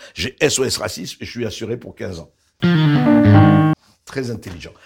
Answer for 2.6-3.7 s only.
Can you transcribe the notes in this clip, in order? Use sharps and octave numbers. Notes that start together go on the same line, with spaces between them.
F3
D#3
D3
B2
A#2 D4
G#2
D#3
G#2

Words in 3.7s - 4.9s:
Très intelligent.